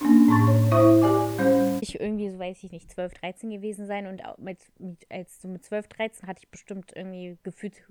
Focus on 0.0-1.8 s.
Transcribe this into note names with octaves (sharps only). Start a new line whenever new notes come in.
A#3 C#4 D4
A2 A5 C6 C#6 A6
C#5
E4 C5 E5 C#6 D#6
G4 D5 G#5 D6
G3 C#4 C5 G6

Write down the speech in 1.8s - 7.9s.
ich irgendwie, so weiß ich nicht, 12, 13 gewesen sein. Und mit, mit, als so mit 12, 13 hatte ich bestimmt irgendwie gefühlt